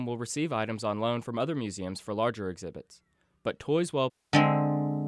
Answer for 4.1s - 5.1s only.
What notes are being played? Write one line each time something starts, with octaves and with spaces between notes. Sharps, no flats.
D3 G#3 C4